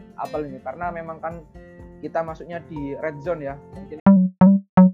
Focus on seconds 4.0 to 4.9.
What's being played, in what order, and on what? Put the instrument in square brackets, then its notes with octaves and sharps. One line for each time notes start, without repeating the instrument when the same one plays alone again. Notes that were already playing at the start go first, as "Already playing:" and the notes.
[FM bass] G3
F#3
F#3
G3
F#3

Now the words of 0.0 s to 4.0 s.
Apple ini. Karena memang kan kita masuknya di red zone ya. Mungkin